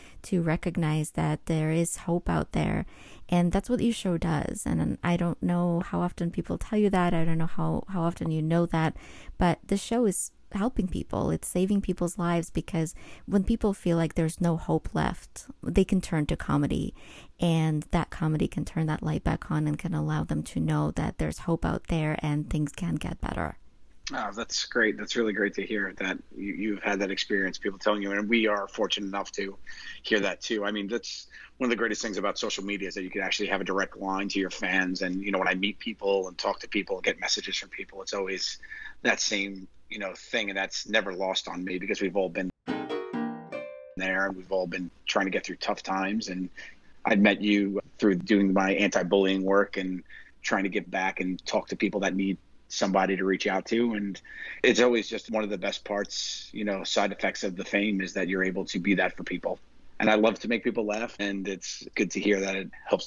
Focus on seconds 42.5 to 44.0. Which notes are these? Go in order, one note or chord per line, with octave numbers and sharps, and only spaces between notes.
C#2 C3 G3 G#3 D#4 A4
F#4 G#4 A#4 E5
E3 A#3 D4 G4
C5 D5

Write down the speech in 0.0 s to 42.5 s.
to recognize that there is hope out there. And that's what your show does. And I don't know how often people tell you that. I don't know how, how often you know that. But the show is helping people. It's saving people's lives because when people feel like there's no hope left, they can turn to comedy. And that comedy can turn that light back on and can allow them to know that there's hope out there and things can get better. Oh, that's great. That's really great to hear that you, have had that experience. People telling you, and we are fortunate enough to hear that too. I mean, that's one of the greatest things about social media is that you can actually have a direct line to your fans. And you know, when I meet people and talk to people, and get messages from people, it's always that same you know thing, and that's never lost on me because we've all been